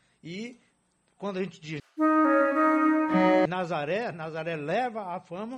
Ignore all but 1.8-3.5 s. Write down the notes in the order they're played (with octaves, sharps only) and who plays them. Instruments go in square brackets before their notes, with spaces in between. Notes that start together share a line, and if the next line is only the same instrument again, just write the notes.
[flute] D#4
C#4
D#4
D#4
[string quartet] F#3 [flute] D#4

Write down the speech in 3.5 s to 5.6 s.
Nazaré, Nazaré leva a fama,